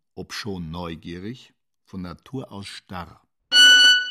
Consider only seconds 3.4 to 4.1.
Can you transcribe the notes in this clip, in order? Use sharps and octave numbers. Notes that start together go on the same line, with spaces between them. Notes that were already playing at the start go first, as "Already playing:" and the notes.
F#6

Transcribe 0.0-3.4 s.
obschon neugierig, von Natur aus starr.